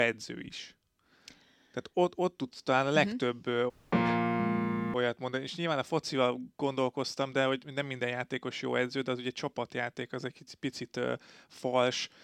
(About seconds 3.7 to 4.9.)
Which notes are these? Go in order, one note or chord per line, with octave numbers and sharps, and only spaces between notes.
A#2 F3 A#3
G#3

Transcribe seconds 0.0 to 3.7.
edző is. Tehát ott, ott tudsz talán a legtöbb uh-huh.